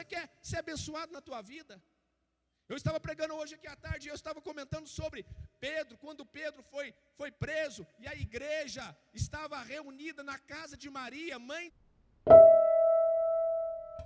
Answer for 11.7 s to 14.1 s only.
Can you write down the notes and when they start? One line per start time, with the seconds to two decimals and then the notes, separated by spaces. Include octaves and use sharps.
12.27 D#5 E5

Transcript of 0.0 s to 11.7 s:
quer ser abençoado na tua vida, eu estava pregando hoje aqui à tarde e eu estava comentando sobre Pedro, quando Pedro foi, foi preso e a igreja estava reunida na casa de Maria, mãe